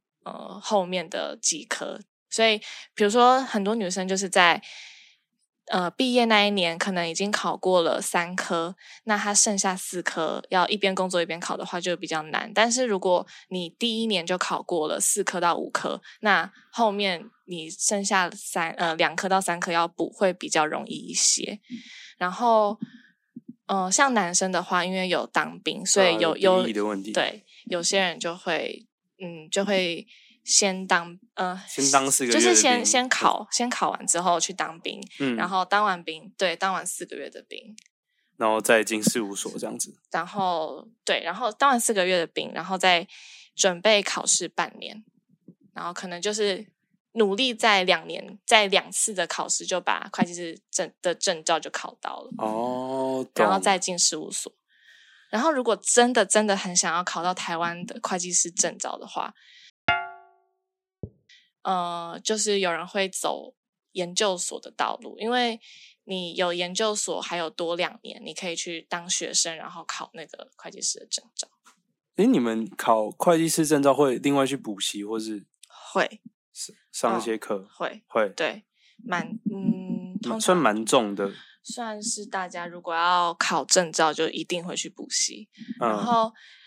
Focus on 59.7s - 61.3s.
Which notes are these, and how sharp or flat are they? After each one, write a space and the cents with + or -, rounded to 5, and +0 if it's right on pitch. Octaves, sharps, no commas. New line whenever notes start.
F#4 +30 F5 +0 G#5 +45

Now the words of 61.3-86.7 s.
呃，就是有人会走研究所的道路，因为你有研究所，还有多两年，你可以去当学生，然后考那个会计师的证照。诶，你们考会计师证照会另外去补习，或是会上一些课？哦、会会对，蛮嗯，通算蛮重的，算是大家如果要考证照，就一定会去补习。嗯、然后，